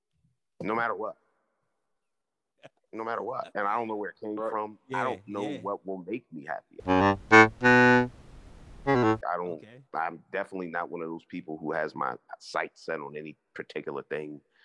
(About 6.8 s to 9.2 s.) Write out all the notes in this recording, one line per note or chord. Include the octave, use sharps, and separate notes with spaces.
F#2
G2
A2
B2
C#3
B2
A2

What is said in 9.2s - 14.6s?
I don't okay I'm definitely not one of those people who has my sights set on any particular thing,